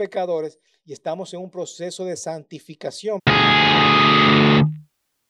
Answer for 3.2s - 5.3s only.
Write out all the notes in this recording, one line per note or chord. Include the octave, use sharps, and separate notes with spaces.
D2 G#4